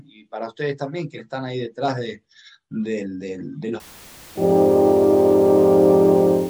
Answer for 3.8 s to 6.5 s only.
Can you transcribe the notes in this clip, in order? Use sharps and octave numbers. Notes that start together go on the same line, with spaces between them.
F2 G#2 F3 D#4 G4 D5